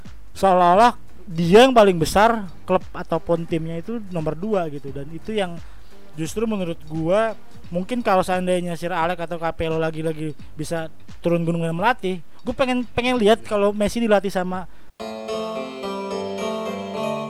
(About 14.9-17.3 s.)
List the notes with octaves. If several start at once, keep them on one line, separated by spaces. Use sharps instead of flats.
A2 F4
F3 A3 A4
C3
G3 G4
G2 A4
F3 A3 A#4
G2 C5
D3 A3
D#5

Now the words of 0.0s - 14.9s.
seolah-olah dia yang paling besar klub ataupun timnya itu nomor dua gitu dan itu yang justru menurut gua mungkin kalau seandainya Sir Alex atau Capello lagi-lagi bisa turun gunung dan melatih gue pengen pengen lihat kalau Messi dilatih sama